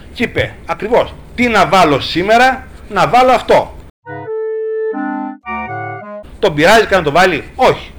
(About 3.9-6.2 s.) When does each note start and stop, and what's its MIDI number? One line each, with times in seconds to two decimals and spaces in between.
4.06 4.22 44
4.06 4.22 49
4.06 4.22 71
4.06 4.22 82
4.26 4.91 69
4.93 5.30 56
4.93 5.30 60
4.93 5.30 62
5.45 5.64 38
5.45 5.64 78
5.45 5.64 82
5.45 5.64 86
5.67 5.96 45
5.67 5.96 50
5.67 5.96 67
5.67 5.96 77
5.67 5.96 78
6.01 6.17 56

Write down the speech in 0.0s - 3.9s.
και είπε ακριβώς τι να βάλω σήμερα, να βάλω αυτό.